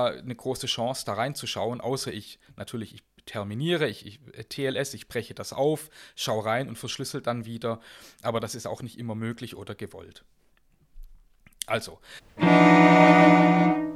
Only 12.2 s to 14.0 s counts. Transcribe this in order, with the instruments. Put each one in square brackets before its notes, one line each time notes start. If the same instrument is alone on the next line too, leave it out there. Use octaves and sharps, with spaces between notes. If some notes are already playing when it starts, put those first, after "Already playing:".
[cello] E3 D4 [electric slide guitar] F3 [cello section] D#4 [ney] F#5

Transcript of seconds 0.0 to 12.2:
eine große Chance, da reinzuschauen, außer ich natürlich, ich terminiere, ich, ich äh, TLS, ich breche das auf, schaue rein und verschlüssel dann wieder. Aber das ist auch nicht immer möglich oder gewollt. Also,